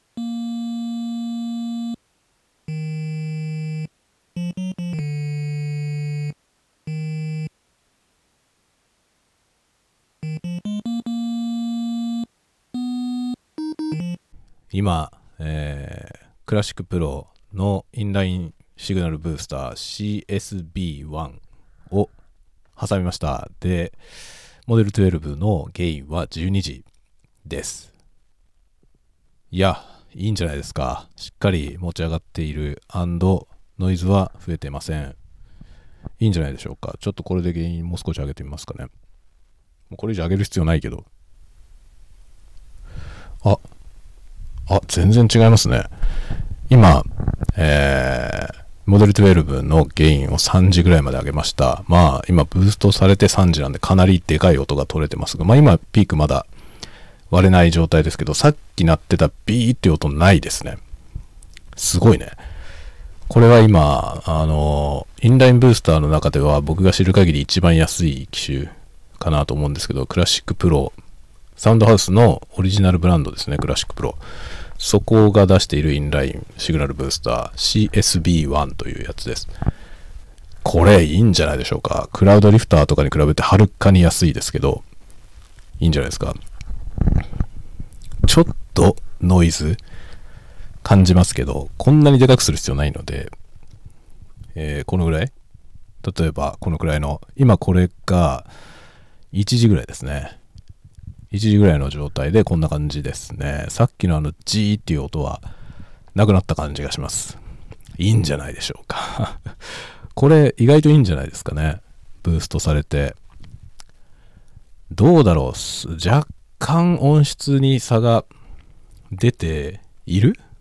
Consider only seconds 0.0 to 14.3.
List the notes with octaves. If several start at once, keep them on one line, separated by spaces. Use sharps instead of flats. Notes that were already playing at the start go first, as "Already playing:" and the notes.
A#3
D#3
F3
F#3
F3
D#3
D3
D#3
D#3
F3
G#3
A#3
A#3
B3
D#4
D#4
D#3
F3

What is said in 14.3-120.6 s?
今、えークラシックプロのインラインシグナルブースター CSB1 を挟みました。で、モデル12のゲインは12時 です。いや、いいんじゃないですか。しっかり持ち上がっているノイズは増えてません。いいんじゃないでしょうか。ちょっとこれで原因もう少し上げてみますかね。もうこれ以上上げる必要ないけど。あ、あ、全然違いますね。今、えー、モデル12のゲインを3時ぐらいまで上げました。まあ、今ブーストされて3時なんでかなりでかい音が取れてますが、まあ今ピークまだ 割れない状態ですけど、さっき鳴ってたビーって音ないですね。すごいね。これは今、あの、インラインブースターの中では僕が知る限り一番安い機種かなと思うんですけど、クラシックプロ、サウンドハウスのオリジナルブランドですね、クラシックプロ。そこが出しているインラインシグナルブースター CSB1 というやつです。これいいんじゃないでしょうか。クラウドリフターとかに比べてはるかに安いですけど、いいんじゃないですか。ちょっとノイズ感じますけど、こんなにでかくする必要ないので、えーこのぐらい？例えばこのくらいの、今これが 1時ぐらいですね。1時ぐらいの状態でこんな感じですね。さっきのあの G っていう音は なくなった感じがします。いいんじゃないでしょうか。これ意外といいんじゃないですかね。ブーストされて。どうだろう？若干音質に差が出ている